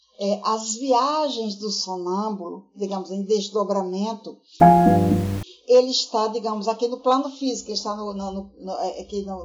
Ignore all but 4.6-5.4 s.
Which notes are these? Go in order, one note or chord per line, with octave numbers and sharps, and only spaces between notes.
F3 F5 G#5
G2
G2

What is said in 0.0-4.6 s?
é, as viagens do sonâmbulo, digamos, em desdobramento,